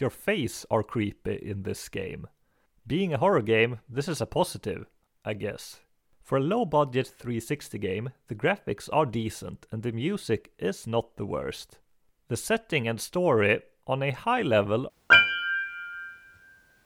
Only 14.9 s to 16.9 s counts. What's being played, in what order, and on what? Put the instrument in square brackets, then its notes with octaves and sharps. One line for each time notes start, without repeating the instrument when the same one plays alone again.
[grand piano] F6 G6 D7 F#7